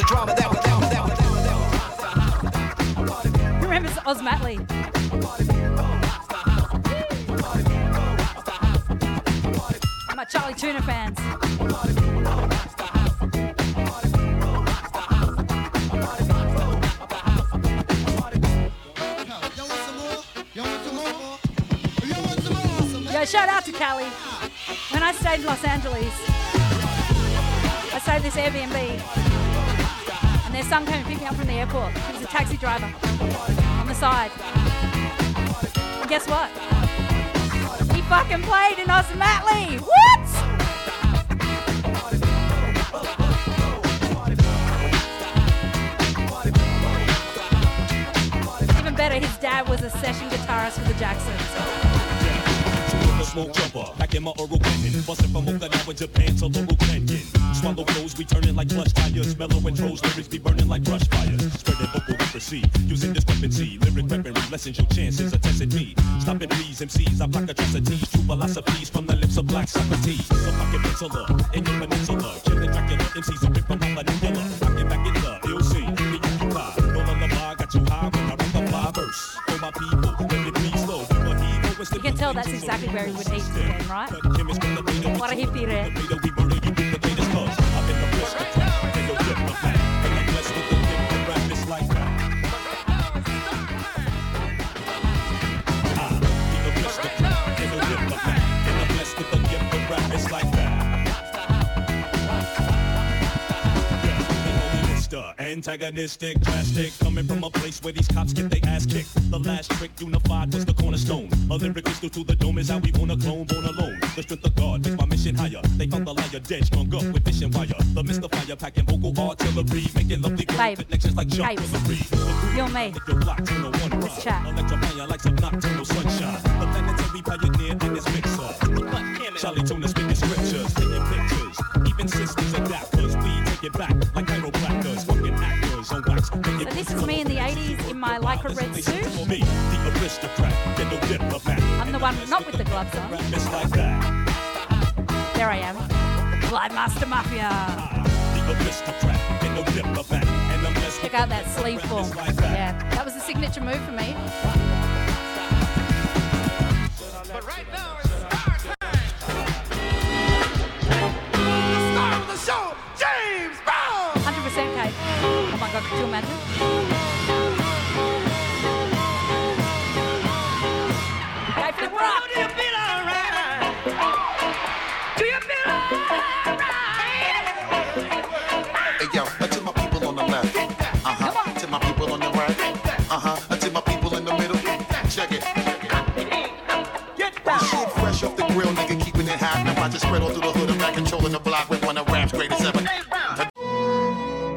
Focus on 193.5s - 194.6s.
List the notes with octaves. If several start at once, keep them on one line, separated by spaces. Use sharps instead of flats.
E2 B2 F#3 A#3 B4
C#2 C#3 E3 B4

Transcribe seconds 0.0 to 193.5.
the drama that without, without, without. Who remembers Ozomatli? My Chali 2na fans. Stayed in Los Angeles, I stayed at this Airbnb, and their son came and picked me up from the airport. He was a taxi driver on the side. And guess what? He fucking played in Oz Matley. What? Even better, his dad was a session guitarist for the Jacksons. Smoke jumper, packing my oral cannon, busting from Okinawa, Japan to Laurel Canyon. Swallow flows, returning like plush tires, mellow intros, lyrics be burning like brush fire. Spreading vocal literacy, using discrepancy, lyric weaponry lessens your chances of testing me. Stopping these MCs, I block atrocities, true philosophies from the lips of black Socrates. A pocket penciler in your peninsula, killing Dracula, MCs are ripped from my manipula. Rocking back in the see, the UPI, roll on the bar, got you high when I rap the fly verse. For my people, tell that's exactly where he would eat then, right? What Antagonistic, drastic, coming from a place where these cops get their ass kicked. The last trick unified was the cornerstone. A lyric crystal to the dome is how we wanna clone, born alone. The strength of God makes my mission higher. They found the liar dead, strung up with fishing wire. The mystifier packing vocal artillery, making lovely Babe. connections like Babes. Berry. You're me. Let's chat. Electrifying like some nocturnal sunshine. The planetary pioneer in this mixer. Chali 2na speaking scriptures, taking pictures. Even sisters adapt, cause we take it back like chiropractors, So this is me in the 80s in my lycra red suit. For me, the aristocrat, get no diplomat. I'm the one not with the gloves on. Like. There I am. Glide Master Mafia. The aristocrat, get no diplomat. And I'm less Check out that sleeve form. Yeah, that was a signature move for me. Star of the show, My god, could you imagine? Kate for the rock. Do you feel alright? Do you feel Hey yo, to my people on the left. Uh huh. To my people on the right. Uh huh. Uh, to my people in the middle. Check it. Shit fresh off the grill, nigga, keeping it hot. Now I just spread all through the hood. I'm back controlling the block with